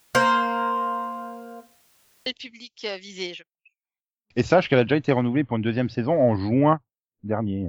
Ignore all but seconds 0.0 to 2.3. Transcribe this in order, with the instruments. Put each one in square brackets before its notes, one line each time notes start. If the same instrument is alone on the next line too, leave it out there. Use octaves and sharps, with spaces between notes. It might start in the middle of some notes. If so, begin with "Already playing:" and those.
[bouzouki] A#3 C5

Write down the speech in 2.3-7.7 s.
le public euh, visé. Je... Et sache qu'elle a déjà été renouvelée pour une deuxième saison en juin dernier.